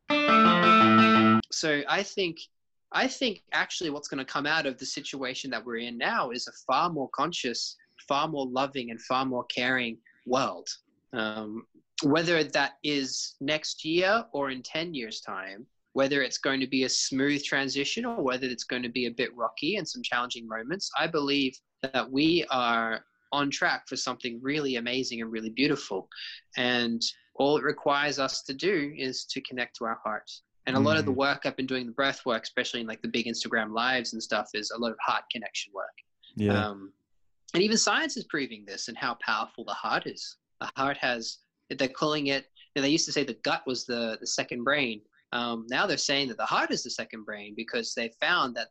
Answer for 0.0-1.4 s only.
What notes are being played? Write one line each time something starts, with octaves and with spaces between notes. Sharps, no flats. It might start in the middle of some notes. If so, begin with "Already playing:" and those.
D4
A3
F3
A3
A2
A3
A2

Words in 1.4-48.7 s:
So I think I think actually what's going to come out of the situation that we're in now is a far more conscious, far more loving, and far more caring world. Um, whether that is next year or in 10 years' time, whether it's going to be a smooth transition or whether it's going to be a bit rocky and some challenging moments, I believe that we are on track for something really amazing and really beautiful. And all it requires us to do is to connect to our hearts. And a mm. lot of the mm. work I've been doing, the breath work, especially in like the big Instagram lives and stuff, is a lot of heart connection work. Yeah. Um, and even science is proving this and how powerful the heart is. The heart has, they're calling it, they used to say the gut was the, the second brain. Um, now they're saying that the heart is the second brain because they found that